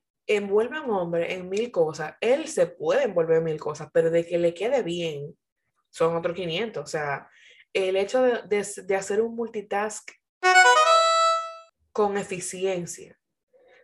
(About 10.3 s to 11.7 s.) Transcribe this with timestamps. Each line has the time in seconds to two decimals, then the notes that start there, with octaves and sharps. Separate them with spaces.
10.44 F#4
10.54 F#5
10.65 B4
10.75 D#5
10.86 E5